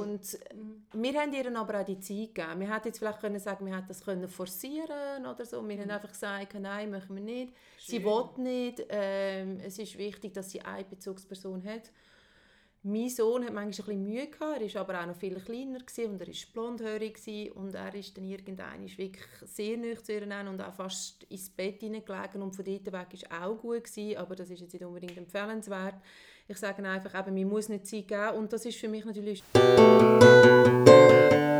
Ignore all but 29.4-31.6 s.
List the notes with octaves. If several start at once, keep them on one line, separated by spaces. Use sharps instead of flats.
B2 G4
A3
B2
B2 B4
B2
B2
D3 C5
D3
D3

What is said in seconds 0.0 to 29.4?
Und mhm. wir haben ihr aber auch die Zeit gegeben. Wir hätten jetzt vielleicht können sagen, wir hätten das können forcieren oder so. Wir mhm. haben einfach gesagt, nein, machen wir nicht. Schön. Sie will nicht. Ähm, es ist wichtig, dass sie eine Bezugsperson hat. Mein Sohn hat manchmal ein bisschen Mühe gehabt, er war aber auch noch viel kleiner und er war blondhörig und er ist dann irgendwann wirklich sehr nah zu ihr und auch fast ins Bett hineingelegen und von dort weg war auch gut gewesen, aber das ist jetzt nicht unbedingt empfehlenswert. Ich sage einfach, eben, man muss nicht Zeit geben und das ist für mich natürlich